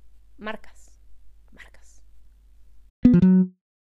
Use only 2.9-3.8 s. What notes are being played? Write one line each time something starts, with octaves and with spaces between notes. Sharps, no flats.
B3
F3
F#3